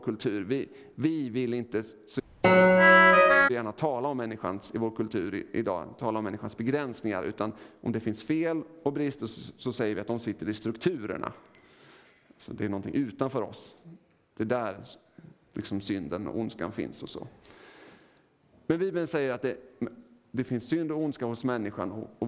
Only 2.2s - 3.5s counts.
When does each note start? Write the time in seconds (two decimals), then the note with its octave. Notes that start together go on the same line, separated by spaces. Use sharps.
2.44 F#3
2.78 E4
3.12 D#5
3.30 C#4